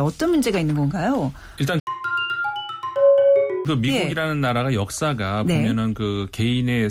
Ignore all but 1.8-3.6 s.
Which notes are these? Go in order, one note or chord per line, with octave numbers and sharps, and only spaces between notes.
C6
F6
F7
F6
G#5
F#7
E6
C6
C#5
C#5
G#4
F#4